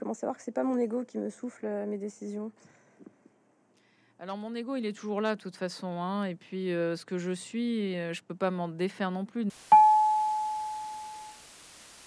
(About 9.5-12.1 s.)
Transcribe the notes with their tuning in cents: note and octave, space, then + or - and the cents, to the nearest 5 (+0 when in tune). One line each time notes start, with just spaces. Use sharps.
A5 -45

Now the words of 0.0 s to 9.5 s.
Comment savoir que c'est pas mon ego qui me souffle euh, mes décisions? Alors mon ego, il est toujours là de toute façon, hein. et puis euh, ce que je suis, je peux pas m'en défaire non plus de